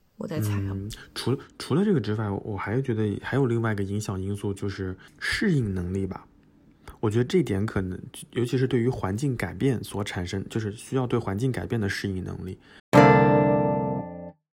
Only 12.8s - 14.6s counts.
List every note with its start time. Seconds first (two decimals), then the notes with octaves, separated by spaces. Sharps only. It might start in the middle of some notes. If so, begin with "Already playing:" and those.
12.93 C2 F2 D3 A#3 D4 D5